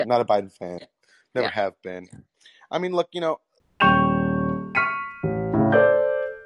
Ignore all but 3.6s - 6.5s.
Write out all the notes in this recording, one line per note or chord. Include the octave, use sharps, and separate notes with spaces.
D#1 G5 C#6 G6 E7 F7
C#6 F6 B6 C#7 D#7
A1
A2 C#3
A4 C5 D5 D6 G6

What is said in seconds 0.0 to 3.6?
Not a Biden fan. Never Yeah. have been. I mean, look, you know,